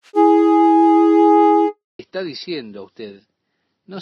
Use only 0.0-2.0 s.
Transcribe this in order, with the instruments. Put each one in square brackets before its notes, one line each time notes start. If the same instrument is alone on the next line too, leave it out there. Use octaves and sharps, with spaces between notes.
[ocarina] E4 [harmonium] G#4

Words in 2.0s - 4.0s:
está diciendo a usted, no